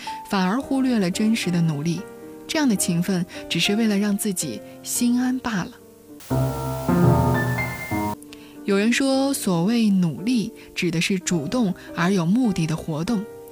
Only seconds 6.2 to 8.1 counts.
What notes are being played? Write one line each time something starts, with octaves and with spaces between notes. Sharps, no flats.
C2
F3
E1
A6
C7
G#2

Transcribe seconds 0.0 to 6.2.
反而忽略了真实的努力。这样的勤奋只是为了让自己心安罢了。